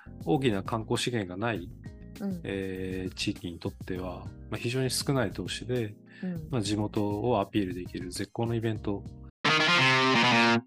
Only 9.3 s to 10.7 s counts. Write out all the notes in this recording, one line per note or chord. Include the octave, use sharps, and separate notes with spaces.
D3
D#3
D#3
F3
C3
A#2
B2
A#2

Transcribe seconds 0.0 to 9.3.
大きな観光資源がないうん。えー地域にとっては、まあ、非常に少ない投資で、うんまあ、地元をアピールできる絶好のイベント